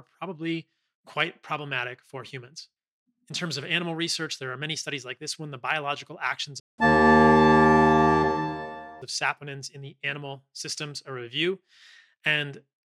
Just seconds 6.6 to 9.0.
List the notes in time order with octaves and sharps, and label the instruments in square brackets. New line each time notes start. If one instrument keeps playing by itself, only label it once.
[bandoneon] D#2 A#3 A5